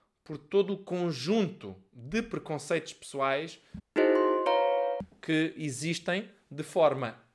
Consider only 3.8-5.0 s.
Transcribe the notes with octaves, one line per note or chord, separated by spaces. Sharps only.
D#4 E4 F#4 G#4 C5 D#5
C6
B4 C#5 F5 A#5